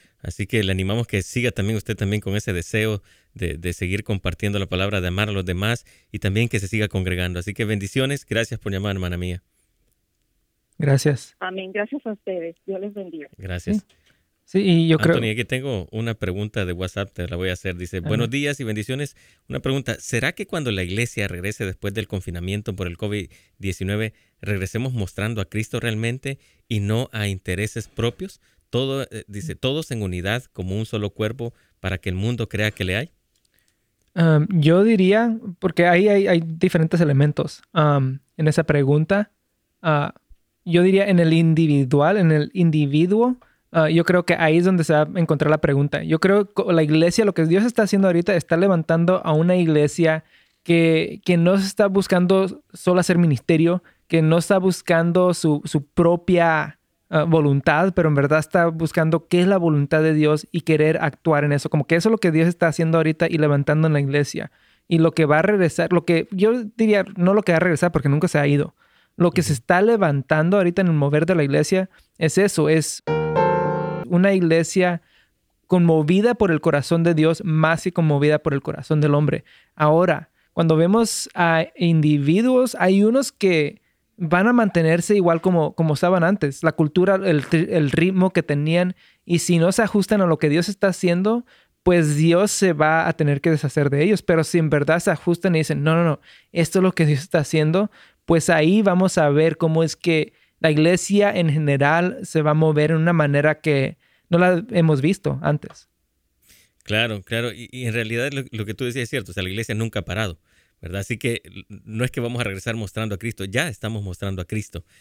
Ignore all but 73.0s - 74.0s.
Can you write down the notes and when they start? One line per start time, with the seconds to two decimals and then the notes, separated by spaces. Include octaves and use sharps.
73.07 D#2 A#4
73.36 F#3 A4 C5
73.65 D#2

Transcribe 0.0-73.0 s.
Así que le animamos que siga también usted también con ese deseo de, de, seguir compartiendo la palabra, de amar a los demás y también que se siga congregando. Así que bendiciones. Gracias por llamar, hermana mía. Gracias. Amén. Gracias a ustedes. Dios les bendiga. Gracias. Sí, y yo creo... Anthony, aquí tengo una pregunta de WhatsApp, te la voy a hacer. Dice, buenos días y bendiciones. Una pregunta, ¿será que cuando la iglesia regrese después del confinamiento por el COVID-19, regresemos mostrando a Cristo realmente y no a intereses propios? Todo, eh, dice, todos en unidad como un solo cuerpo para que el mundo crea que le hay. Um, yo diría, porque ahí hay, hay diferentes elementos um, en esa pregunta. Uh, yo diría en el individual, en el individuo, Uh, yo creo que ahí es donde se va a encontrar la pregunta. Yo creo que la iglesia, lo que Dios está haciendo ahorita, está levantando a una iglesia que, que no está buscando solo hacer ministerio, que no está buscando su, su propia uh, voluntad, pero en verdad está buscando qué es la voluntad de Dios y querer actuar en eso. Como que eso es lo que Dios está haciendo ahorita y levantando en la iglesia. Y lo que va a regresar, lo que yo diría, no lo que va a regresar porque nunca se ha ido, lo que se está levantando ahorita en el mover de la iglesia es eso, es